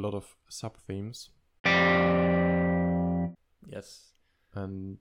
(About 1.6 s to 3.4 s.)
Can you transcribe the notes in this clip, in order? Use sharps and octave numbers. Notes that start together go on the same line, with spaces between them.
F2 G4 D5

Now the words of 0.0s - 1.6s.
lot of sub themes,